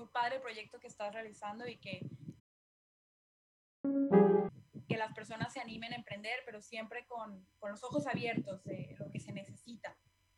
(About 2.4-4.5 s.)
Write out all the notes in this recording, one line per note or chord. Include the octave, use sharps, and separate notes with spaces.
C#4
F3 G3 G4 G#4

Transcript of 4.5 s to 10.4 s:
que las personas se animen a emprender, pero siempre con, con los ojos abiertos de lo que se necesita